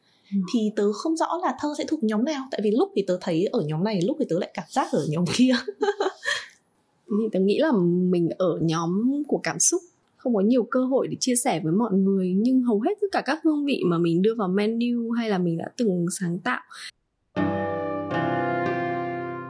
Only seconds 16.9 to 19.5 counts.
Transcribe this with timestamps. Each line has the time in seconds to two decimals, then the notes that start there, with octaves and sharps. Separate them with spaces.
17.36 G2 E3 D5
18.11 C3 E3 F4
18.66 G4